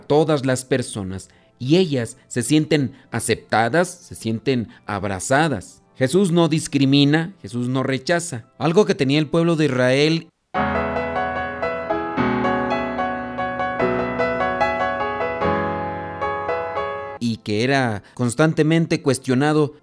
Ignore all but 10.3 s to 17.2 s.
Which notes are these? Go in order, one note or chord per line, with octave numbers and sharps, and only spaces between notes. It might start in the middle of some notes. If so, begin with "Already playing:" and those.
E2 C#3 G#3 C#5 F#5
B4 E5
B4 E5
C#5 F#5
C#5 F#5
B4 E5
E4 G#4
C#2 B2 G#3 C#4 F#4
C#5 F#5
E5 G#5
C#5 F#5
C#5 F#5
C#5 F#5
C#2 B2 F#3 B4 E5
B4 E5
B4 E5
C#5 F#5
E5 G#5
C#5 F#5
G#4 C#5
B4 E5
F#2 E3 G#3 G#4 C#5
G#4 C#5
B4 E5
G#4 C#5